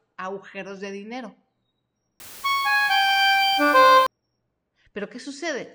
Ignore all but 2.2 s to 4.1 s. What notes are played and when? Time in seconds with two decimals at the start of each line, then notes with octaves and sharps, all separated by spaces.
2.44 C#6
2.65 G#5
2.90 G5
3.59 D4
3.74 C5